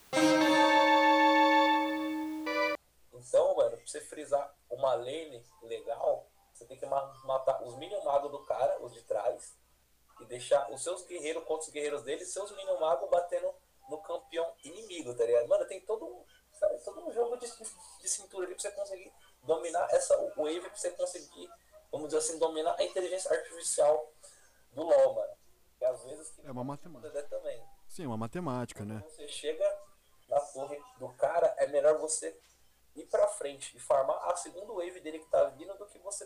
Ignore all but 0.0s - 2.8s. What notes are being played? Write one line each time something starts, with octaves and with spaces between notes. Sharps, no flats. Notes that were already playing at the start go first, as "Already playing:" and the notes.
C4 D#4
D#4 C#5 A5
B4 D5